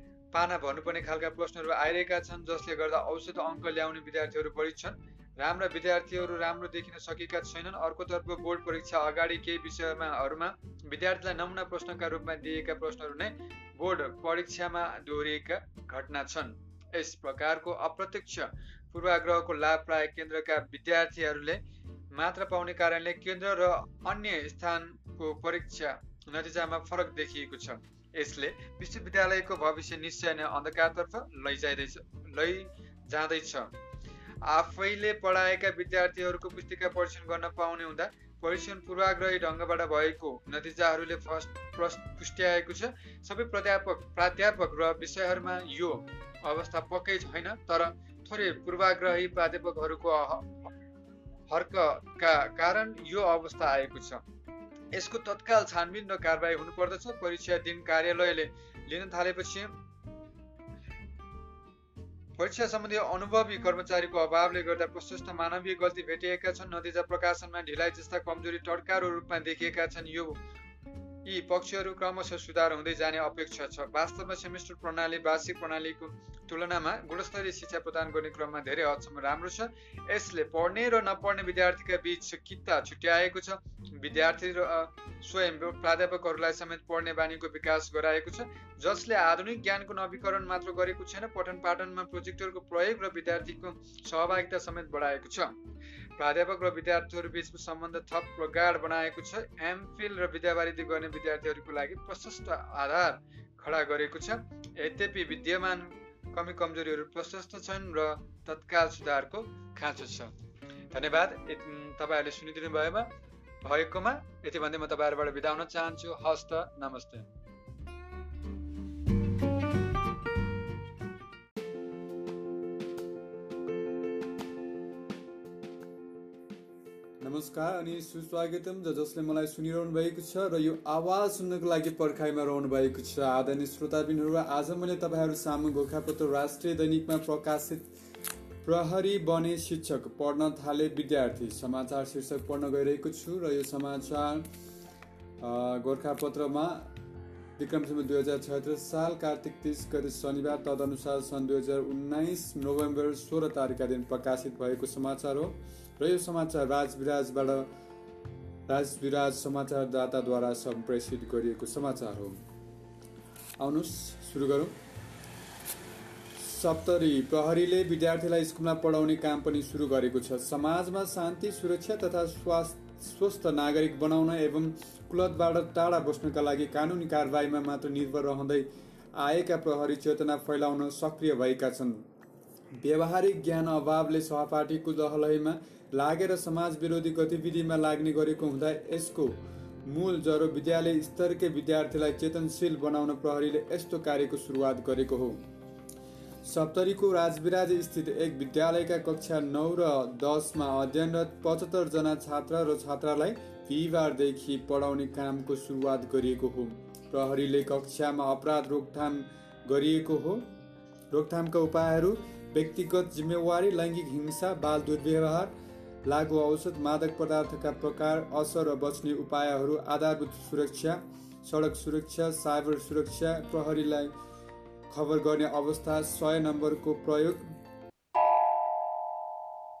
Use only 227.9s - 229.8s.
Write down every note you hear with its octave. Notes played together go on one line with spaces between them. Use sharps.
D#5 F5 F#5 G#5 A5 B5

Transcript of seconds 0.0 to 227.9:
पाना भन्नुपर्ने खालका प्रश्नहरू आइरहेका छन् जसले गर्दा औसत अङ्क ल्याउने विद्यार्थीहरू बढी छन्। राम्रा विद्यार्थीहरू राम्रो देखिन सकेका छैनन्। अर्कोतर्फ बोर्ड परीक्षा अगाडि केही विषयमाहरूमा विद्यार्थीलाई नमुना प्रश्नका रूपमा दिएका प्रश्नहरू नै बोर्ड परीक्षामा दोहोरिएका घटना छन्। यस प्रकारको अप्रत्यक्ष पूर्वाग्रहको लाभ प्राय केन्द्रका विद्यार्थीहरूले मात्र पाउने कारणले केन्द्र र अन्य स्थानको परीक्षा नतिजामा फरक देखिएको छ। यसले विश्वविद्यालयको भविष्य निश्चय नै अन्धकारतर्फ लैजाँदैछ लैजाँदैछ। आफैले पढाएका विद्यार्थीहरूको पुस्तिका परीक्षण गर्न पाउने हुँदा परीक्षण पूर्वाग्रही ढङ्गबाट भएको नतिजाहरूले पुष्ट्याएको छ। सबै प्राध्यापक प्राध्यापक र विषयहरूमा यो अवस्था पक्कै छैन तर थोरै पूर्वाग्रही प्राध्यापकहरूको हर्कका कारण यो अवस्था आएको छ। यसको तत्काल छानबिन र कारवाही हुनुपर्दछ। परीक्षा दिन कार्यालयले लिन थालेपछि परीक्षा सम्बन्धी अनुभवी कर्मचारीको अभावले गर्दा प्रशस्त मानवीय गल्ती भेटिएका छन्। नतिजा प्रकाशनमा ढिलाइ जस्ता कमजोरी टड्कारो रूपमा देखिएका छन्। यो यी पक्षहरू क्रमशः सुधार हुँदै जाने अपेक्षा छ। वास्तवमा सेमेस्टर प्रणाली वार्षिक प्रणालीको तुलनामा गुणस्तरीय शिक्षा प्रदान गर्ने क्रममा धेरै हदसम्म राम्रो छ। यसले पढ्ने र नपढ्ने विद्यार्थीका बीच किता छुट्याएको छ। विद्यार्थी र स्वयं प्राध्यापकहरूलाई समेत पढ्ने बानीको विकास गराएको छ। जसले आधुनिक ज्ञानको नवीकरण मात्र गरेको छैन पठन पाठनमा प्रोजेक्टरको प्रयोग र विद्यार्थीको सहभागिता समेत बढाएको छ। प्राध्यापक र विद्यार्थीहरू बिचको सम्बन्ध थप प्रगाढ बनाएको छ। एमफिल र विद्यावारिधि गर्ने विद्यार्थीहरूको लागि प्रशस्त आधार खडा गरेको छ। यद्यपि विद्यमान कमी कमजोरीहरू प्रशस्त छन् र तत्काल सुधारको खाँचो छ। धन्यवाद। तपाईँहरूले सुनिदिनु भएमा भएकोमा यति भन्दै म तपाईँहरूबाट बिदा हुन चाहन्छु। हस्त नमस्ते। नमस्कार अनि सुस्वागतम। ज जसले मलाई सुनिरहनु भएको छ र यो आवाज सुन्नको लागि पर्खाइमा रहनु भएको छ। आदरणीय श्रोताबिनहरू आज मैले तपाईँहरू सामु गोर्खापत्र राष्ट्रिय दैनिकमा प्रकाशित प्रहरी बने शिक्षक पढ्न थाले विद्यार्थी। समाचार शीर्षक पढ्न गइरहेको छु र यो समाचार गोर्खापत्रमा विक्रमसम्म दुई हजार साल कार्तिक तिस गते शनिबार तदनुसार सन् दुई हजार उन्नाइस नोभेम्बर सोह्र तारिकका दिन प्रकाशित भएको समाचार हो। र यो समाचार राजविराजबाट राजविराज समाचारदाताद्वारा सम्प्रेषित गरिएको समाचार हो। आउनुहोस् सुरु गरौँ। सप्तरी प्रहरीले विद्यार्थीलाई स्कुलमा पढाउने काम पनि सुरु गरेको छ। समाजमा शान्ति सुरक्षा तथा स्वास्थ्य स्वस्थ नागरिक बनाउन एवं कुलतबाट टाढा बस्नका लागि कानुनी कारवाहीमा मात्र निर्भर रहँदै आएका प्रहरी चेतना फैलाउन सक्रिय भएका छन्। व्यवहारिक ज्ञान अभावले सहपाठीको दहलहीमा लागेर समाज विरोधी गतिविधिमा लाग्ने गरेको हुँदा यसको मूल जरो विद्यालय स्तरकै विद्यार्थीलाई चेतनशील बनाउन प्रहरीले यस्तो कार्यको सुरुवात गरेको हो। सप्तरीको राजविराज स्थित एक विद्यालयका कक्षा नौ र दसमा अध्ययनरत पचहत्तरजना छात्र र छात्रालाई बिहिबारदेखि पढाउने कामको सुरुवात गरिएको हो। प्रहरीले कक्षामा अपराध रोकथाम गरिएको हो। रोकथामका उपायहरू व्यक्तिगत जिम्मेवारी लैङ्गिक हिंसा बाल दुर्व्यवहार लागु औषध मादक पदार्थका प्रकार असर र बच्ने उपायहरू आधारभूत सुरक्षा सडक सुरक्षा साइबर सुरक्षा प्रहरीलाई खबर गर्ने अवस्था सय नम्बरको प्रयोग।